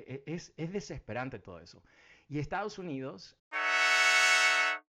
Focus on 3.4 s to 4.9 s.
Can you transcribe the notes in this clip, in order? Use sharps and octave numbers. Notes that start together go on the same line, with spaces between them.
D#4 A4 C#5 E5 F#5